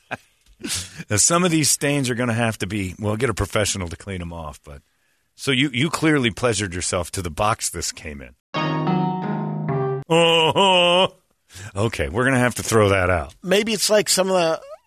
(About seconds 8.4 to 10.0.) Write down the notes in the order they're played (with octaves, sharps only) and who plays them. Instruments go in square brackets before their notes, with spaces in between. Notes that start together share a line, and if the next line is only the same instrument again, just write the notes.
[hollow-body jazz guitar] F2 D#3 G3 [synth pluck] C#5 D#5 A#5
[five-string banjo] F#3
[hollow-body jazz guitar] D#2 G#3
[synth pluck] C#3 [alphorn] G4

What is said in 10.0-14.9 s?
Oh, okay. We're going to have to throw that out. Maybe it's like some of the